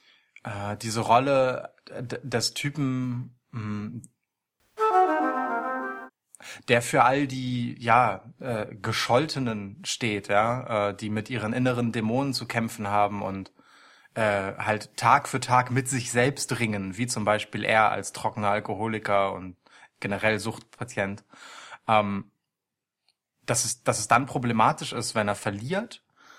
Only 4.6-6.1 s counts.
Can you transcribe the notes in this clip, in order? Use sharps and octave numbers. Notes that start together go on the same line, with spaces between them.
A4
F#4
D#4
C4
C4
A#3
C4
G4